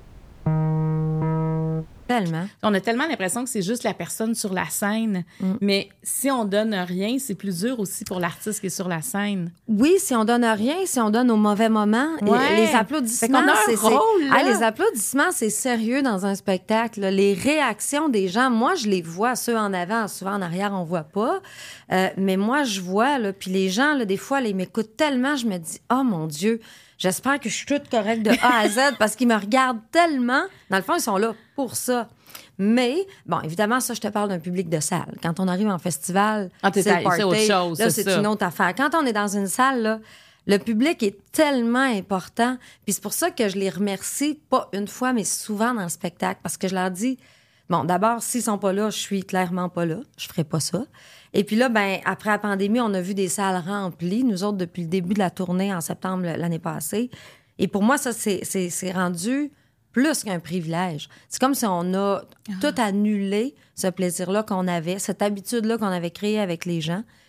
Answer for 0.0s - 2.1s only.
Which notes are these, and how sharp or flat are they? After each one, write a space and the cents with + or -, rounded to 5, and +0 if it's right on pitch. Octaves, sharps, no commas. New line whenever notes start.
D#3 +15
D#3 +45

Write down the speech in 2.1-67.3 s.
Tellement. On a tellement l'impression que c'est juste la personne sur la scène. Mm. Mais si on donne rien, c'est plus dur aussi pour l'artiste qui est sur la scène. Oui, si on donne rien, si on donne au mauvais moment. Les applaudissements, c'est. Ah, les applaudissements, c'est sérieux dans un spectacle. Les réactions des gens, moi, je les vois, ceux en avant, souvent en arrière, on voit pas. Euh, mais moi, je vois, là, puis les gens, là, des fois, ils m'écoutent tellement, je me dis, oh mon Dieu, J'espère que je suis toute correcte de A à Z parce qu'ils me regardent tellement. Dans le fond, ils sont là pour ça. Mais, bon, évidemment, ça, je te parle d'un public de salle. Quand on arrive en festival, ah, c'est autre chose. Là, c'est une autre affaire. Quand on est dans une salle, là, le public est tellement important. Puis c'est pour ça que je les remercie, pas une fois, mais souvent dans le spectacle, parce que je leur dis, bon, d'abord, s'ils sont pas là, je suis clairement pas là. Je ferai pas ça. Et puis là, ben, après la pandémie, on a vu des salles remplies, nous autres, depuis le début de la tournée en septembre l'année passée. Et pour moi, ça, c'est rendu plus qu'un privilège. C'est comme si on a ah. tout annulé ce plaisir-là qu'on avait, cette habitude-là qu'on avait créée avec les gens.